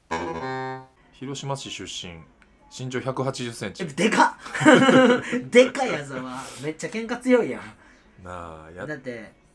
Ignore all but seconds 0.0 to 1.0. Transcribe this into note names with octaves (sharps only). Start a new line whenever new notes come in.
E2
F2
E3
E2
C3